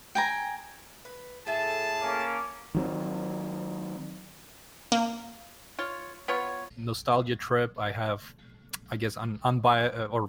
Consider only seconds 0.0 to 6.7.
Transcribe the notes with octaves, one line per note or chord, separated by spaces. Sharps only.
G5 G#5 A#5
B4
A2 G#4 A4 E5 A5
A#3 C#4 D6
D#3 F#3 C4
A#3
F4 C#5
B3 F4 C#5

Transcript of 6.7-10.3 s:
nostalgia trip. I have, I guess, un- unbiased or